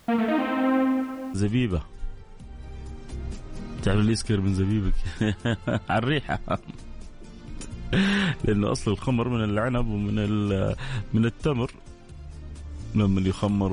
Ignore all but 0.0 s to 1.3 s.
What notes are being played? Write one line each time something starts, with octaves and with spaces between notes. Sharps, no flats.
A#3
A3
D#4
C4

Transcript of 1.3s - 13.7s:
زبيبة. تعرف اللي يسكر من زبيبك. على الريحة. لأنه أصل الخمر من العنب ومن من التمر. لما يخمر